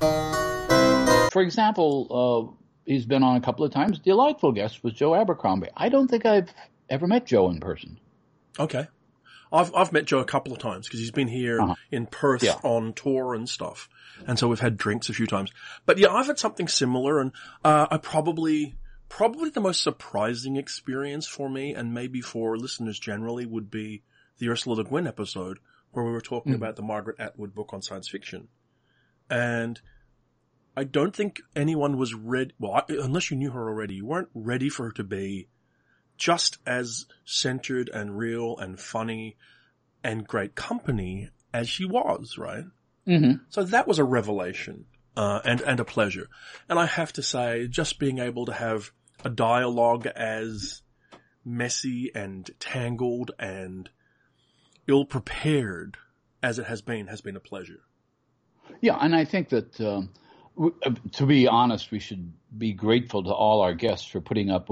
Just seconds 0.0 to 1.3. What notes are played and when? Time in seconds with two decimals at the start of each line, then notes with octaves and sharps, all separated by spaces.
0.01 D#3
0.33 F#4
0.70 C2 E4 B4 C5 E5
1.07 D#4 F4 B4 C5 D#5